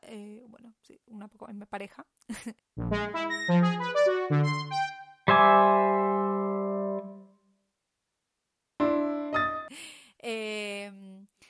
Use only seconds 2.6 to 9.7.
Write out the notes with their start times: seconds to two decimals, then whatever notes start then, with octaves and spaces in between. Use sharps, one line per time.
2.77 A#1
2.91 G#3
3.14 E4
3.30 A#6
3.48 F3
3.62 G#4
3.79 B4
3.94 D5
4.06 F#4
4.30 D3
4.43 C6
4.70 G5
5.28 G3 C5 E5 G#5 D6
8.80 D4 E4 C6 E6
9.33 D#5 D#6 A6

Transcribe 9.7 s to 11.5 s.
eh,